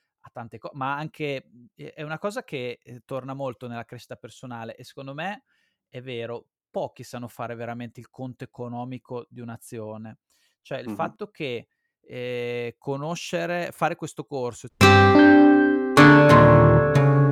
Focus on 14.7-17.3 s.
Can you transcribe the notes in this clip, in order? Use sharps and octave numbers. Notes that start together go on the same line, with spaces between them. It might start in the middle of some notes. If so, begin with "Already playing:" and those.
G2 C4 G4
D4 G6
D3 A#3 D4 G#4 C#6 G#6
D#2 A#2 C6
C#3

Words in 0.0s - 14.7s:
a tante cose, ma anche è una cosa che eh, torna molto nella crescita personale e secondo me è vero, pochi sanno fare veramente il conto economico di un'azione. Cioè il mm-hmm. fatto che eh, conoscere, fare questo corso